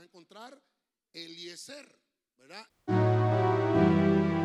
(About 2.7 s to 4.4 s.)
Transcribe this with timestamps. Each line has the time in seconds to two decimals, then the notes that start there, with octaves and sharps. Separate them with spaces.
2.87 A2 F#3 D#4 F#4
3.31 E4 G4
3.73 F#2 E3 G3 E4 G4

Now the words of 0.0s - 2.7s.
va a encontrar Eliezer, ¿verdad?